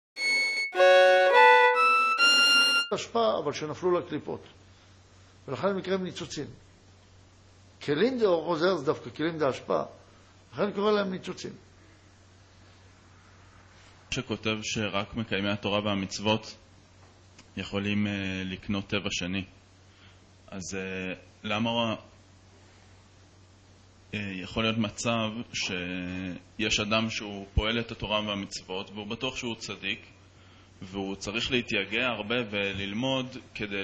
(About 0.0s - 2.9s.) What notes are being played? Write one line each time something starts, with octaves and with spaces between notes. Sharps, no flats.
C#7
F#4 C#5
B4 A5
E6
F6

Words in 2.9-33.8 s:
השפעה, אבל שנפלו לקליפות. ולכן הם נקראים ניצוצין. כלים דה אור חוזר זה דווקא כלים דה השפעה. לכן קורא להם ניצוצין. שכותב שרק מקיימי התורה והמצוות יכולים uh, לקנות טבע שני. אז uh, למה יכול להיות מצב שיש אדם שהוא פועל את התורה והמצוות והוא בטוח שהוא צדיק והוא צריך להתייגע הרבה וללמוד כדי